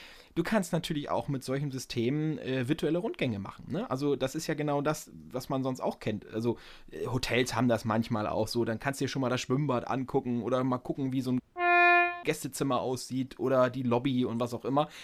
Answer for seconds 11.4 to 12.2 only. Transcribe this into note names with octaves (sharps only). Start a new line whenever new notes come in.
F4